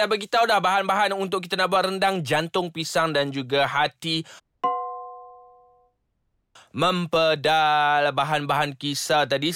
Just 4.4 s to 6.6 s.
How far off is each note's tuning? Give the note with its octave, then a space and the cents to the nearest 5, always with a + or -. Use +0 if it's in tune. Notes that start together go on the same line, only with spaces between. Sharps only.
B4 +0 F#5 -20 C6 +0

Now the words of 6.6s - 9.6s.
mempedal. Bahan-bahan kisar tadi